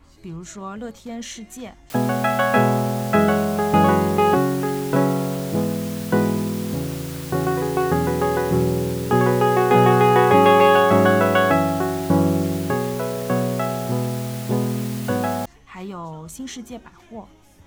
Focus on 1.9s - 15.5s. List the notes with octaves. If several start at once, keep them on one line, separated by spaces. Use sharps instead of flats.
B2 G#3 B3 E5 G#5
C#5 F#5
E5 G#5
C#5 F#5
B2 G#3 B3 E5 G#5
F#2 E3 G#3 E5 G#5
C#5 F#5
G#4
F#2 E3 G#3 G#4
C#5
F#4 B4
G#4
C#3 F#3 C#4 F#4
G#4
C#3 F#3 C#4 B4 E5
G#2 E3 G#3 B3
G#2 E3 G#3 B3 F#4 B4
E2 C#3 E3 C#4
E2 C#3 E3 C#4 F#4
F#4
B4
G#4
F#4
E2 B2 F#3 C#4 G#4
F#4 B4
G#4 C#5
F#4 B4
E2 B2 F#3 C#4
B2 F#3 B3 G#4
C#5
F#4 B4
G#4
F#4
B2 F#3 B3 G#4
F#4
G#4
F#4 B4
G#2 F#3 C#4 G#4 C#5
G#4 C#5
G#4 C#5
C#5 F#5
G#2 F#3 C#4 E5 G#5
C#5 F#5
B4 E5
C#5 F#5
F#2 E3 C#4 E5 G#5
F#4
F#2 E3 C#4
B2 F#3 B3 G#4 C#5
B4 E5
B2 F#3 B3 C#5 F#5
E5 G#5
B2 G#3 B3
B2 G#3 B3
G#2 F#3 B3 C#5 F#5
E5 G#5